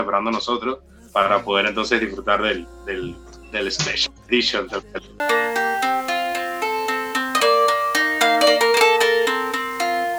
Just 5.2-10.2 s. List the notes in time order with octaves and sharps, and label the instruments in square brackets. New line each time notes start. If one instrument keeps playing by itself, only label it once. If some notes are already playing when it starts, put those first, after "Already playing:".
Already playing: [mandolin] D4
A#3
G4
C4
F4
C4
A4
C4
C4
D#5
A#3 D5
A#3
D#4
A#3 F5
D5
A#3
A#4
A#3 A#4
A4
A4 A#4
C4
C4
F4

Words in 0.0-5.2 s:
esperando nosotros, para poder entonces disfrutar del, del, del Special Edition, del,